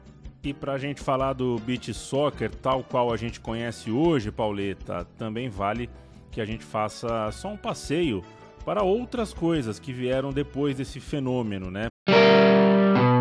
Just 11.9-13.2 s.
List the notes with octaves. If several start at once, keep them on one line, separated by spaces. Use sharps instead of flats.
G3 A#4
B2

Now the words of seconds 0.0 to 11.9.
E para a gente falar do beach soccer tal qual a gente conhece hoje, Pauleta, também vale que a gente faça só um passeio para outras coisas que vieram depois desse fenômeno, né?